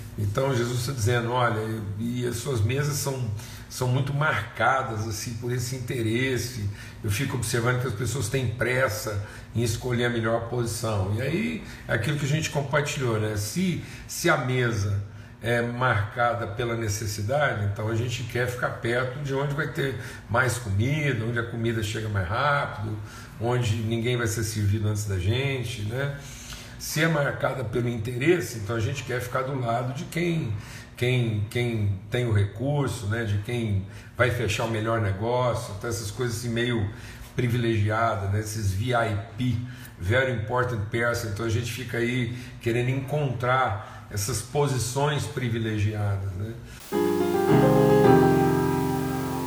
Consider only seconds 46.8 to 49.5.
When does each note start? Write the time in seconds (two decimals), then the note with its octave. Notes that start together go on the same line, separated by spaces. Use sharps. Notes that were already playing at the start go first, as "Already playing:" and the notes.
46.92 G2 F3 G#4
47.20 F4
47.34 G4
47.48 C2 C3 D#3 G#4
47.63 C5
47.76 G#4
47.89 G#4
48.04 F2 C3 D#3 G4
48.23 G4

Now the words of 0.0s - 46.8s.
Então Jesus está dizendo: olha, e as suas mesas são são muito marcadas assim por esse interesse. Eu fico observando que as pessoas têm pressa em escolher a melhor posição. E aí, é aquilo que a gente compartilhou, né? Se, se a mesa é marcada pela necessidade, então a gente quer ficar perto de onde vai ter mais comida, onde a comida chega mais rápido, onde ninguém vai ser servido antes da gente, né? Se é marcada pelo interesse, então a gente quer ficar do lado de quem quem, quem tem o recurso, né, de quem vai fechar o melhor negócio, então essas coisas assim meio privilegiadas, né, esses VIP, very important person, então a gente fica aí querendo encontrar essas posições privilegiadas, né?